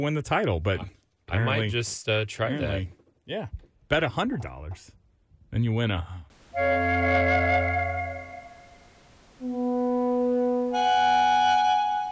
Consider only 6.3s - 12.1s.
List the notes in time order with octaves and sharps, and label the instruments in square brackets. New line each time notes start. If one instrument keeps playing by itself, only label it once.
[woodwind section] F2 C#5 [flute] F5
[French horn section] B3
[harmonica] F#5 G#5